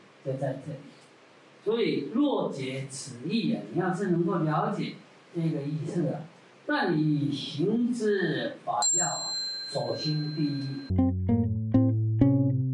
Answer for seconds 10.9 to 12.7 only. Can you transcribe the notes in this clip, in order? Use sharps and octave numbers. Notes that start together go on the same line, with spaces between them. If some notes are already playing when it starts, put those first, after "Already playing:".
Already playing: F#2
C4
A2 A#3
A2 C4
C3 C#4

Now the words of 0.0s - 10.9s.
就在这里。所以若解此意啊，你要是能够了解这个意思啊，那你行之法要，首先第一。